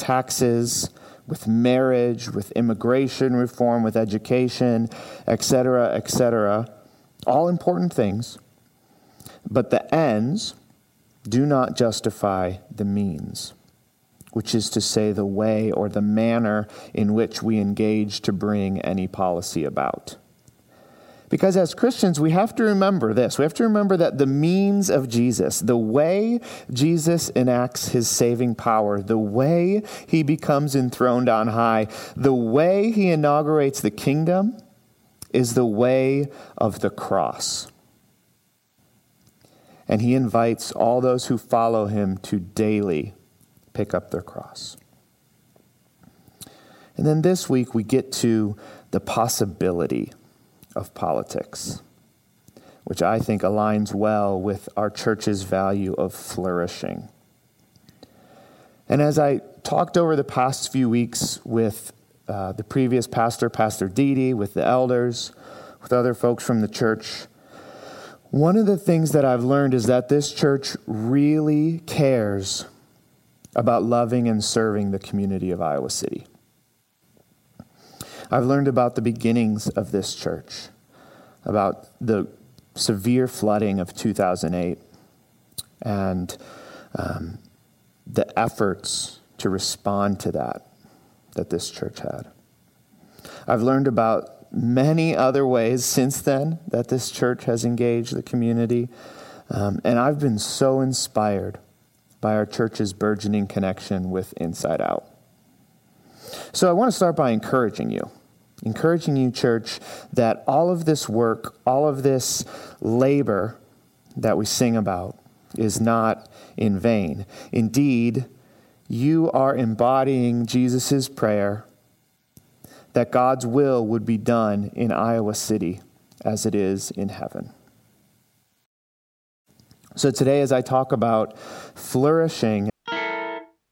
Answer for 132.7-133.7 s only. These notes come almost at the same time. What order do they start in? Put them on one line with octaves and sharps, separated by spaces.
A#4 E4 A4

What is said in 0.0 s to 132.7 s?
taxes, with marriage, with immigration reform, with education, etc., etc. All important things. But the ends do not justify the means, which is to say, the way or the manner in which we engage to bring any policy about. Because as Christians, we have to remember this. We have to remember that the means of Jesus, the way Jesus enacts his saving power, the way he becomes enthroned on high, the way he inaugurates the kingdom, is the way of the cross. And he invites all those who follow him to daily pick up their cross. And then this week we get to the possibility of politics, which I think aligns well with our church's value of flourishing. And as I talked over the past few weeks with uh, the previous pastor, Pastor Didi, with the elders, with other folks from the church, one of the things that I've learned is that this church really cares about loving and serving the community of Iowa City. I've learned about the beginnings of this church, about the severe flooding of 2008, and um, the efforts to respond to that that this church had. I've learned about many other ways since then that this church has engaged the community, um, and I've been so inspired by our church's burgeoning connection with Inside Out. So I want to start by encouraging you. Encouraging you, church, that all of this work, all of this labor that we sing about is not in vain. Indeed, you are embodying Jesus' prayer that God's will would be done in Iowa City as it is in heaven. So, today, as I talk about flourishing